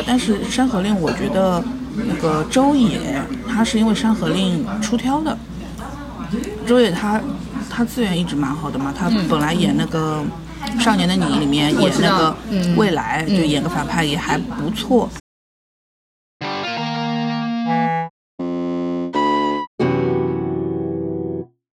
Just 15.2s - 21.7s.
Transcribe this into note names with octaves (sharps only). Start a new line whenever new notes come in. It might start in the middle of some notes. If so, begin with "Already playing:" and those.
D3 G3
A#3 F4
D#3 A#3 A#5
E3
F2
D2 B5
F#2 C3 E3 B3 F#4 G4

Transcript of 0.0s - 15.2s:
但是《山河令》，我觉得那个周也他是因为《山河令》出挑的，周也他他资源一直蛮好的嘛，他本来演那个《少年的你》里面演那个嗯未来，就演个反派也还不错。